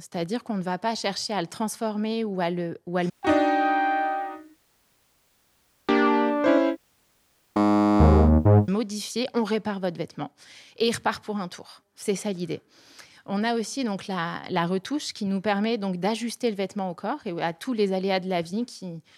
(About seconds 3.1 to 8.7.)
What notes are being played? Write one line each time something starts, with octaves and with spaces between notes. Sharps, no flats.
D4 D#4 F#4 G5
A#3 D4 G4
C#4 E4 C5
G#2
D#2
G#2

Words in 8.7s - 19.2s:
modifier, on répare votre vêtement. Et il repart pour un tour. C'est ça l'idée. On a aussi donc la, retouche qui nous permet donc d'ajuster le vêtement au corps et à tous les aléas de la vie qui